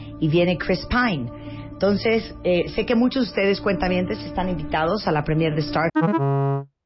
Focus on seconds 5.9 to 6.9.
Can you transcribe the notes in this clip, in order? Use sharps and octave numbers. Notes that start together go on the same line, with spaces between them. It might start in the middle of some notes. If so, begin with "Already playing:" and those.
D#4
E3
G#3
E4
C#3